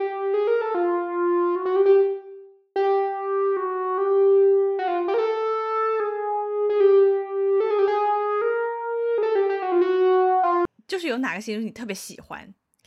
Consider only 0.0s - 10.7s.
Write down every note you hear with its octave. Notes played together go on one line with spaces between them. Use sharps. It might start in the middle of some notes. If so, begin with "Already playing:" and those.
Already playing: G4
G#4
A#4
A4
F4
F#4
F#4
G4
G4
G4
F#4
G4
F#4
F4
G4
A#4
A4
G#4
G#4
G4
A4
G#4
G4
G#4
A#4
G#4
A4
G4
G4
F#4
F4
F#4
F4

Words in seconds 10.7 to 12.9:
就是有哪个习俗你特别喜欢？